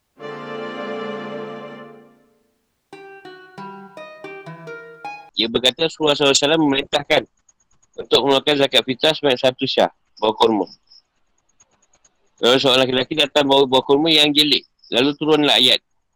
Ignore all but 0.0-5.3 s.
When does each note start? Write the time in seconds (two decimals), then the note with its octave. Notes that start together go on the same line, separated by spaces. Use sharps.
0.20 D3 G#3 A#3 C4 F4 D5
2.93 G4
3.25 F#4
3.58 G3
3.97 D#5
4.24 G4
4.46 E3
4.67 A#4
5.05 G#5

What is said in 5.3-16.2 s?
Dia berkata, Rasulullah SAW memerintahkan untuk mengeluarkan zakat fitrah sebanyak satu syah, buah kurma. Lalu seorang lelaki datang bawa buah kurma yang jelek. Lalu turunlah ayat